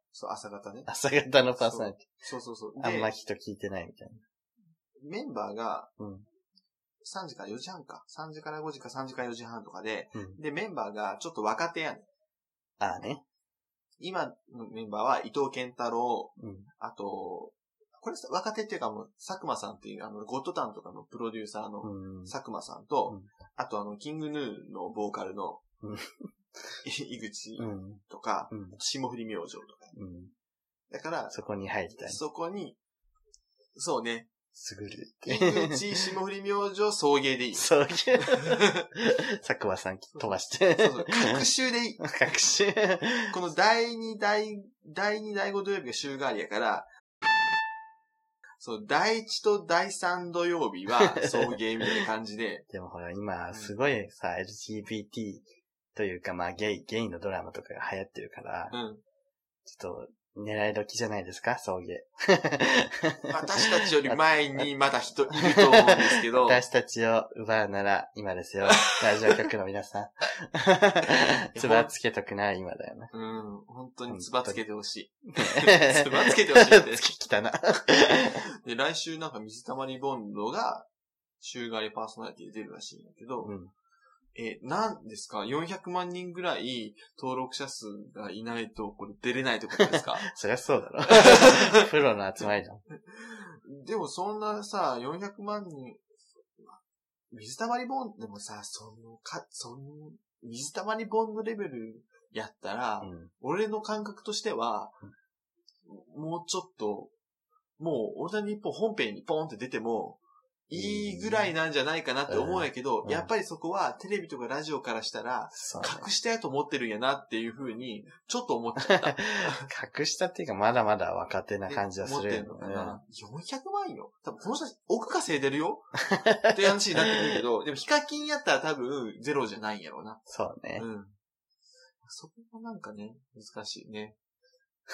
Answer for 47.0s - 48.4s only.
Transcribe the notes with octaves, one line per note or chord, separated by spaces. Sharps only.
A5